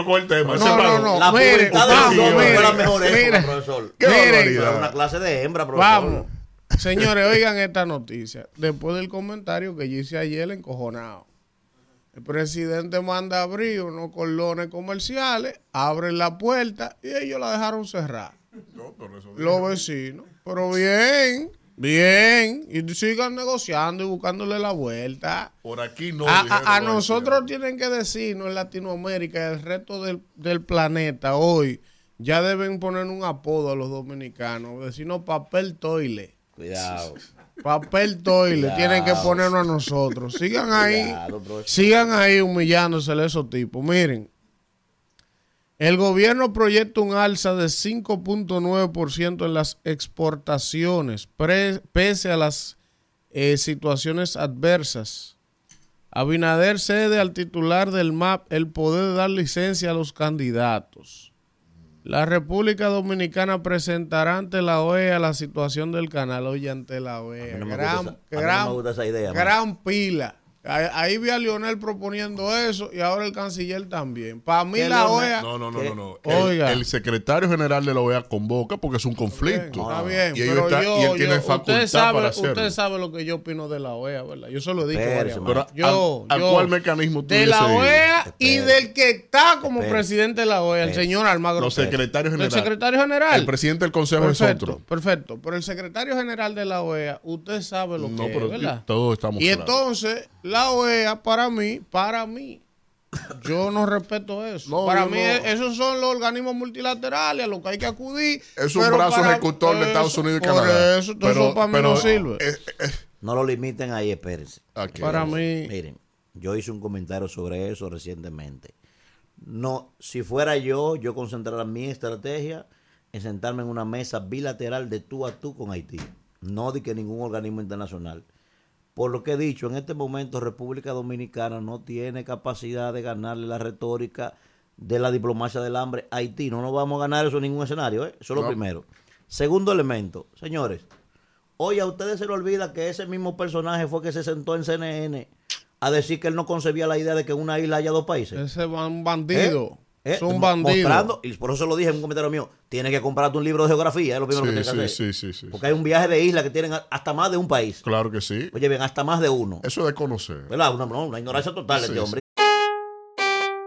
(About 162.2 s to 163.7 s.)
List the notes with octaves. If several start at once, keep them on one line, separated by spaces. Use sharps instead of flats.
G#4
G4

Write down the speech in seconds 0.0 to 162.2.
con el tema. No, no, no. la mire, pubertad de vamos, los hombres mejor época, profesor. Qué Mire. barbaridad. Era una clase de hembra, profesor. Vamos. Señores, oigan esta noticia. Después del comentario que yo hice ayer encojonado. El presidente manda a abrir unos cordones comerciales, abren la puerta y ellos la dejaron cerrar. No, pero eso- Los vecinos. Pero bien, bien. Y sigan negociando y buscándole la vuelta. Por aquí no. a, nosotros tienen que decirnos en Latinoamérica y el resto del, del planeta hoy, ya deben poner un apodo a los dominicanos, decirnos papel toile. Cuidado. Papel toile, Cuidado. tienen que ponernos a nosotros. Sigan ahí, Cuidado, sigan ahí humillándosele a esos tipos. Miren, el gobierno proyecta un alza de 5.9% en las exportaciones, pese a las eh, situaciones adversas. Abinader cede al titular del MAP el poder de dar licencia a los candidatos. La República Dominicana presentará ante la OEA la situación del canal. Oye, ante la OEA. no gusta no idea, gran pila. Ahí, ahí vi a Lionel proponiendo eso y ahora el canciller también. Para mí ¿Qué la? OEA... No, no, no, ¿Qué? no. no. Oiga. El, el secretario general de la OEA convoca porque es un conflicto. Está bien, Y, pero está- yo, y él tiene yo- facultad usted, sabe, para hacerlo. usted sabe lo que yo opino de la OEA, ¿verdad? Yo se lo he dicho Espérese, varias veces. Pero, Yo, ¿a- a yo- cuál mecanismo tú De la? OEA y Espérese. del que está como Espérese. presidente de la OEA, el señor Almagro. Los secretarios El generales. secretario general. El presidente del consejo perfecto, es otro. Perfecto, pero el secretario general de la OEA, usted sabe lo No, que pero es, ¿verdad? todos estamos Y claros. entonces, la OEA, para mí, para mí, yo no respeto eso. No, para mí, no. e- esos son los organismos multilaterales a los que hay que acudir. Es un pero brazo ejecutor de Estados Unidos y por Canadá. eso, eso para mí no sirve. eh, eh, No lo limiten ahí, espérense. aquí. para mí, Miren, yo hice un comentario sobre eso recientemente. No, si fuera yo, yo concentrara mi estrategia en sentarme en una mesa bilateral de tú a tú con Haití, no de que ningún organismo internacional. Por lo que he dicho, en este momento República Dominicana no tiene capacidad de ganarle la retórica de la diplomacia del hambre a Haití. No nos vamos a ganar eso en ningún escenario, ¿eh? eso es lo primero. Segundo elemento, señores, Hoy a ustedes se les olvida que ese mismo personaje fue que se sentó en CNN a decir que él no concebía la idea de que en una isla haya dos países. ese es un bandido. ¿Eh? Es un bandido. Y por eso lo dije en un comentario mío, tiene que comprarte un libro de geografía, es lo primero que Sí, tiene que sí, hacer. sí, sí, sí. Porque hay un viaje de isla que tienen hasta más de un país. Claro que sí. Oye, bien, hasta más de uno. Eso es de conocer. ¿Verdad? Una, no, una ignorancia total de este hombre.